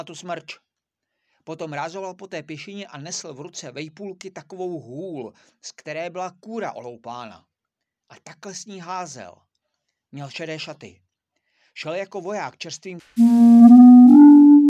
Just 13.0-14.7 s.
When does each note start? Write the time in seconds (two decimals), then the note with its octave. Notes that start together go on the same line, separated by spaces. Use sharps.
13.18 A#3
13.62 B3
14.07 D4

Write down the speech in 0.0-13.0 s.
tu smrč. Potom rázoval po té pěšině a nesl v ruce vejpůlky takovou hůl, z které byla kůra oloupána. A takhle s ní házel. Měl šedé šaty. Šel jako voják čerstvým